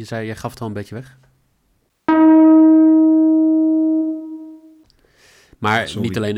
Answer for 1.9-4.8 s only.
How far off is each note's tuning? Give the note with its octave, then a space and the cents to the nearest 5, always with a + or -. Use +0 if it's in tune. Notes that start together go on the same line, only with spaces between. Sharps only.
D#4 +30